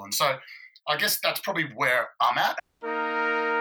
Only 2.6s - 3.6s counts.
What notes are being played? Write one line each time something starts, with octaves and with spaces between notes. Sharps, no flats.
A#3 D#4 A#4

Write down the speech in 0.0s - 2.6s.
And so I guess that's probably where I'm at.